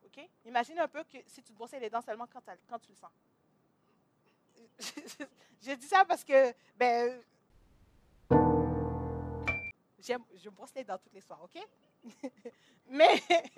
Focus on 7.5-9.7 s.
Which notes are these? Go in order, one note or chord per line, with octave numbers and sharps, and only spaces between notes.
E1 D#3 B3 D4 A5
D7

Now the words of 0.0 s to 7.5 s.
ok? Imagine un peu que si tu te brossais les dents seulement quand, tu le sens. je dis ça parce que ben,